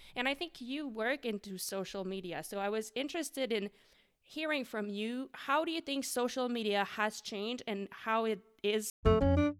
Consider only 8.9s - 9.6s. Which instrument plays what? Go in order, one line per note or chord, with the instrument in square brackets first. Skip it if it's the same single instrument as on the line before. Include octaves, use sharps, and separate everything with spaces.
[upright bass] F2 [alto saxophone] A3
[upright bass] F2 [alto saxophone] C#4
[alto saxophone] D4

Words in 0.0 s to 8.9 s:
And I think you work into social media, so I was interested in hearing from you how do you think social media has changed and how it is